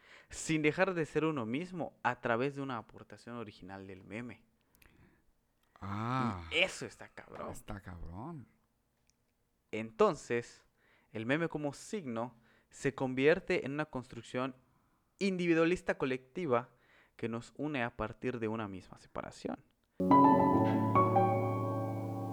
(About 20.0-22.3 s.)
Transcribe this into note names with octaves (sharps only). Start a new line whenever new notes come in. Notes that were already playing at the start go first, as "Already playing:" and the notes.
Already playing: F#2 F#3
C#3 B5
A5
F#2
A5
A2
A2
F#3 C#6
F#3 G5